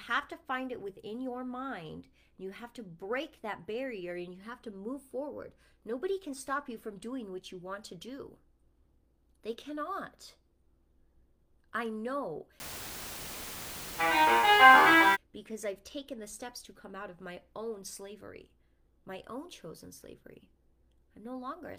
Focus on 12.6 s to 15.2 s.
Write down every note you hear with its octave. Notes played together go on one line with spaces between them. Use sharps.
E3
D#4
A#2
G#4
C4
D#2
E4
G3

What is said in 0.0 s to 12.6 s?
have to find it within your mind. You have to break that barrier and you have to move forward. Nobody can stop you from doing what you want to do. They cannot. I know